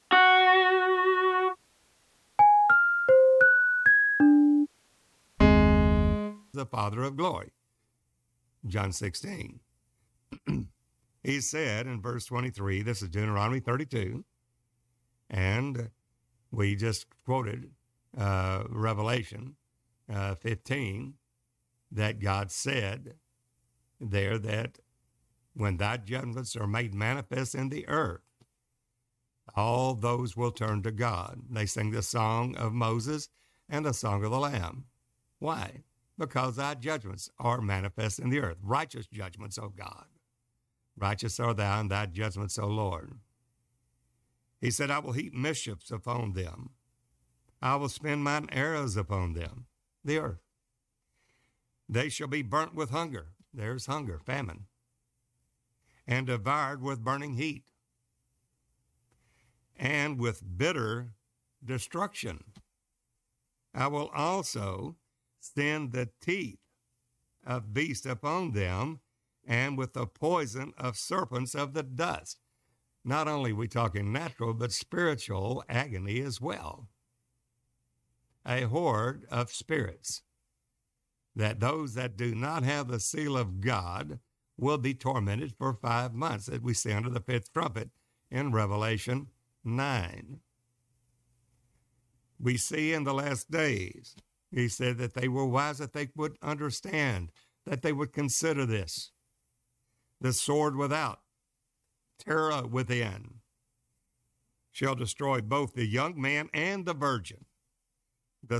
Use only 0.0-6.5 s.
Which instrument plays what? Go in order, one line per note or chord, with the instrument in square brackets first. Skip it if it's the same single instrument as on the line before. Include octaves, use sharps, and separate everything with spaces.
[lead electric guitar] F#4
[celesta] G#5
F6
C5
F#6
G#6
D4
[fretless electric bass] F#1 D#2 C4 [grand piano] G#3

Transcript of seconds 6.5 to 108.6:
the Father of glory. John 16. he said in verse 23, this is Deuteronomy 32, and we just quoted uh, Revelation uh, 15, that God said there that when thy judgments are made manifest in the earth, all those will turn to God. They sing the song of Moses and the song of the Lamb. Why? Because thy judgments are manifest in the earth, righteous judgments, O God. Righteous are thou, in thy judgments, O Lord. He said, I will heap mischiefs upon them. I will spend mine arrows upon them, the earth. They shall be burnt with hunger. There's hunger, famine. And devoured with burning heat. And with bitter destruction. I will also send the teeth of beasts upon them and with the poison of serpents of the dust. Not only we talking natural, but spiritual agony as well. A horde of spirits that those that do not have the seal of God will be tormented for five months, as we see under the fifth trumpet in Revelation 9. We see in the last days, he said that they were wise, that they would understand, that they would consider this the sword without, terror within, shall destroy both the young man and the virgin. the